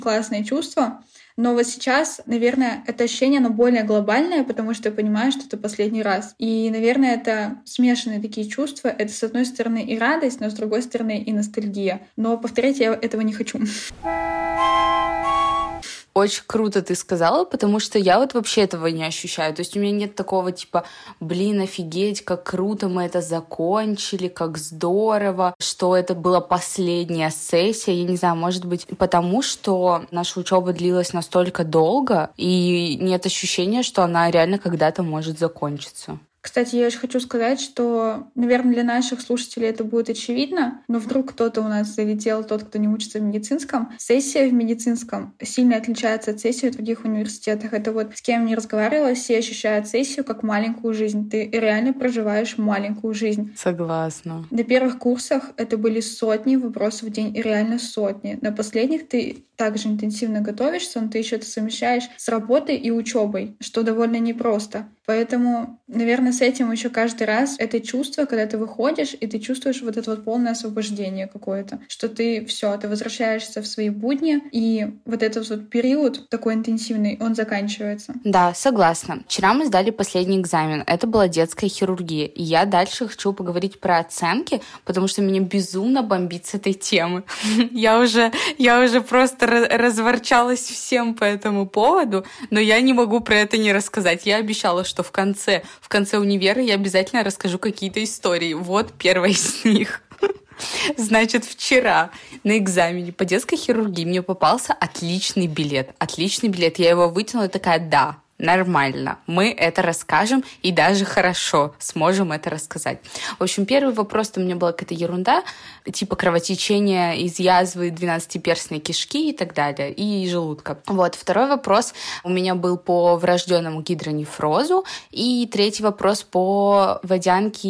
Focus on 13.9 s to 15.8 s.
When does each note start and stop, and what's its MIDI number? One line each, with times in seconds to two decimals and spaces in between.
14.03 15.77 64
14.03 15.77 79
14.03 15.77 80
14.58 15.05 84
15.24 15.63 85